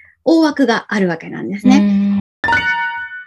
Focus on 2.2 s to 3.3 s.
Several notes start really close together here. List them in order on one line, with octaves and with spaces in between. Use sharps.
A6 A#5 F#6 C#7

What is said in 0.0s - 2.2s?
大枠があるわけなんですね。